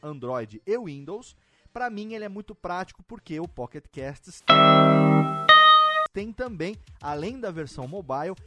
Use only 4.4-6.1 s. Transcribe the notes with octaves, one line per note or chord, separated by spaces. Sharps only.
D#3 G3 C4 E5
D#5